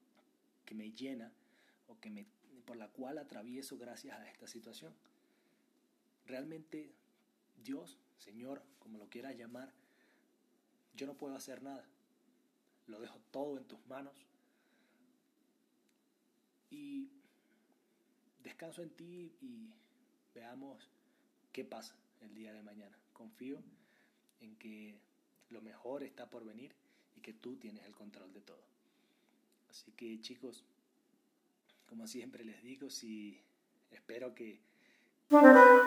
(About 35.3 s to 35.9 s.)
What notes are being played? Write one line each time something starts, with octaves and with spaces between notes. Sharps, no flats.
D4
C4
B4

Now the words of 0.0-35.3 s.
que me llena o que me, por la cual atravieso gracias a esta situación. Realmente Dios, Señor, como lo quieras llamar, yo no puedo hacer nada lo dejo todo en tus manos. Y descanso en ti y veamos qué pasa el día de mañana. Confío en que lo mejor está por venir y que tú tienes el control de todo. Así que chicos, como siempre les digo, si espero que,